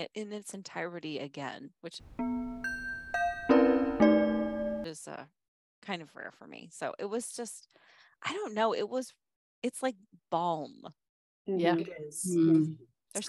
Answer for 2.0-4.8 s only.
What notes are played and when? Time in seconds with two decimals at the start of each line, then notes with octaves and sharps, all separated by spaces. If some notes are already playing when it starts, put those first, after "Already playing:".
2.19 B3
2.64 G6
3.14 F5 G6
3.49 C4 C#4 E4 A#4 B4 D5
4.00 A3 D#4 D5